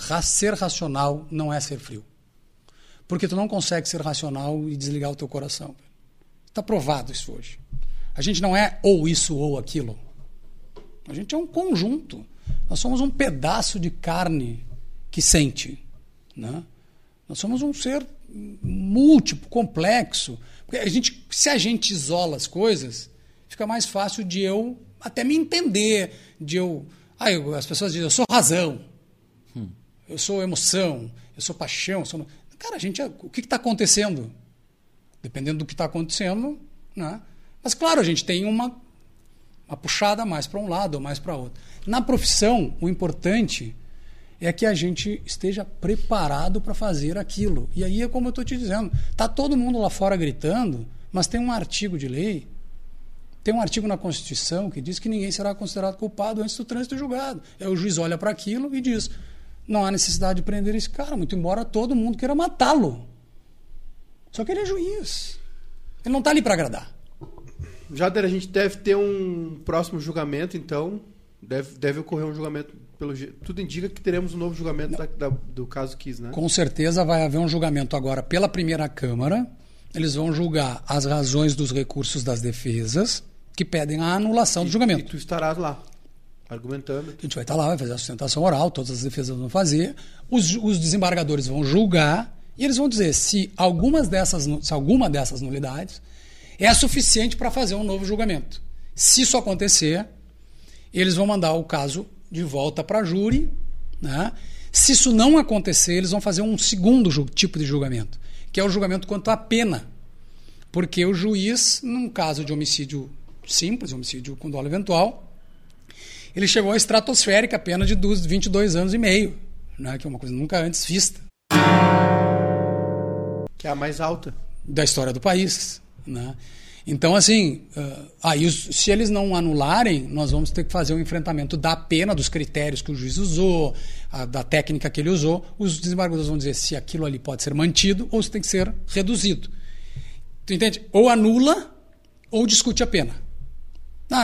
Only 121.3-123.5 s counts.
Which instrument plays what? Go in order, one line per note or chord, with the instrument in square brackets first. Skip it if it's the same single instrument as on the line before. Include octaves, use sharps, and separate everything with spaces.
[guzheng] G#2 D3 F3 F#3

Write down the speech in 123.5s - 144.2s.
Que é a mais alta. da história do país. Né? Então, assim, ah, aí os- se eles não anularem, nós vamos ter que fazer um enfrentamento da pena, dos critérios que o juiz usou, a- da técnica que ele usou. Os desembargadores vão dizer se aquilo ali pode ser mantido ou se tem que ser reduzido. Tu entende? Ou anula ou discute a pena. Ah,